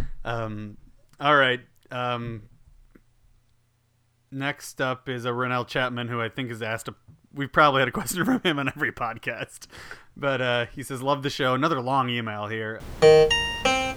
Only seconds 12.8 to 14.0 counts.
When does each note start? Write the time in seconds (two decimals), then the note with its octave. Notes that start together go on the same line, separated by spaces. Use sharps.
13.02 D#3
13.31 A#5
13.65 C4